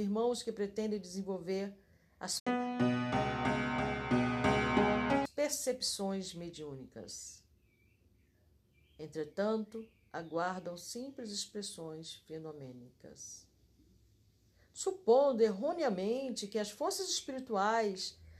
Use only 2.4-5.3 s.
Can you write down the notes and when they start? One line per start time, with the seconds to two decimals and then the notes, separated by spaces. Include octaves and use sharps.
2.46 B3
2.80 B2
3.12 C#2
3.45 C#2
3.78 C#2
4.11 B2
4.44 C#2
4.77 G#3
5.10 C#4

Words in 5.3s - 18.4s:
percepções mediúnicas. Entretanto, aguardam simples expressões fenomênicas. Supondo erroneamente que as forças espirituais